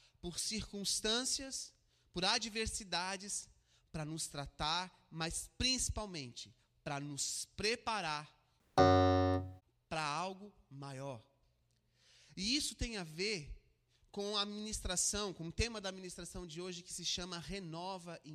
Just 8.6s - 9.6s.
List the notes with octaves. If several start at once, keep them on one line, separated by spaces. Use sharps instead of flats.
F#2